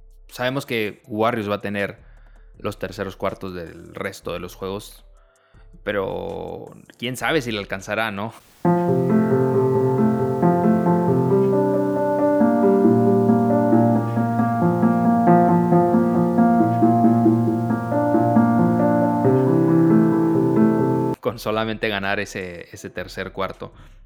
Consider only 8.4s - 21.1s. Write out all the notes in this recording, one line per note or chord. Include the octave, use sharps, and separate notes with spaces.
F3
C3
A3
C3
C3
C3
A3
C3
F3
A3
F3
C3
G3
D4
D4
D4
D4
A#3
G3
A#2
G3
A#3
D4
A#2
A#3
A#3
A#3
F3
A#3
A#3
F3
F3
F3
A#3
F3
A#3
A#2
A#2
A#2
A#2
A#2
A#3
D4
A#2
A#3
F3
D4
D4
C3
E3
E3
A3
E3
C3
A3
C3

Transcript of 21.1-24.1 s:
Con solamente ganar ese, ese tercer cuarto.